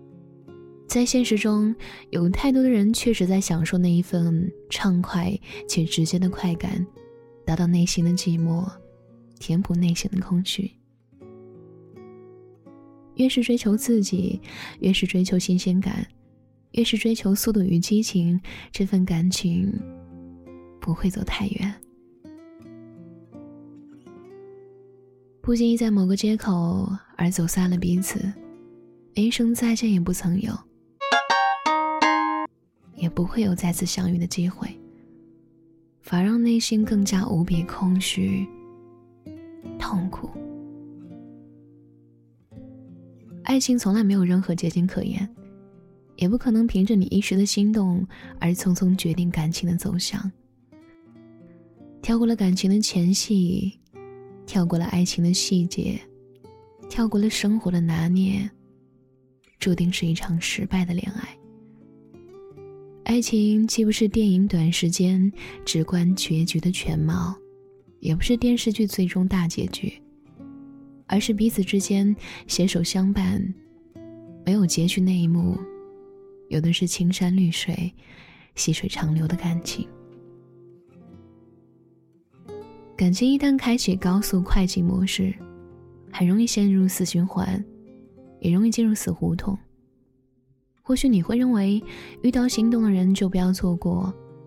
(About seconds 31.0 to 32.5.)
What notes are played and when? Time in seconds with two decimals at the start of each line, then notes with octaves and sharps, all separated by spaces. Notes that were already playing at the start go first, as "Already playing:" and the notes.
Already playing: C#5
31.12 F5 G#5
31.30 C#5 G5 A#5
31.66 D#4
32.02 D#4 G#5 C6